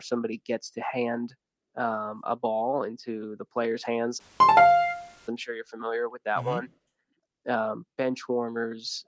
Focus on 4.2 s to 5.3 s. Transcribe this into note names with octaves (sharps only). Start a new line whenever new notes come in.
C6
A5
F5